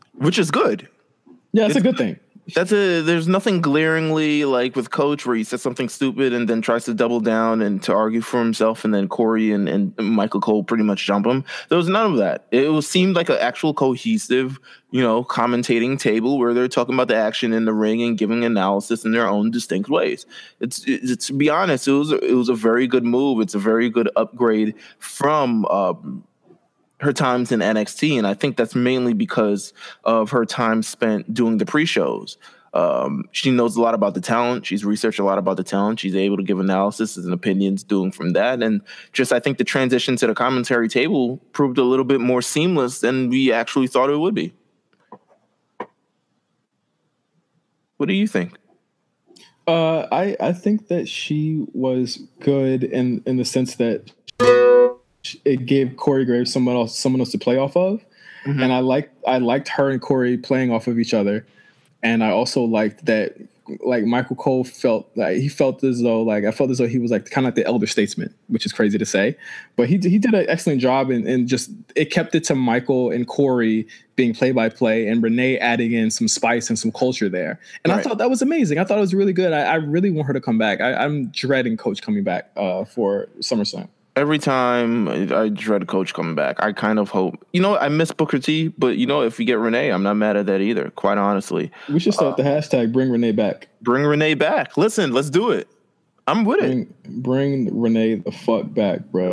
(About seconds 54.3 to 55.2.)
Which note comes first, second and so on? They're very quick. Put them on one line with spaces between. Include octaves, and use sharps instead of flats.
B3 F#4 B4